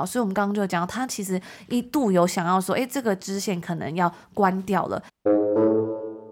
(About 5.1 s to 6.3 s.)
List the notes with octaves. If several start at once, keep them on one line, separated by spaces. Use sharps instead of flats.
G#2
A2